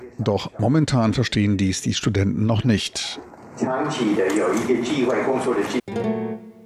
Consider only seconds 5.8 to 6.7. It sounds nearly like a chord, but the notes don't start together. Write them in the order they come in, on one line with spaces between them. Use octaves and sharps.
G3 A#2 A#3 F#3 A3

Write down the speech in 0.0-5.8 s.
Doch momentan verstehen dies die Studenten noch nicht.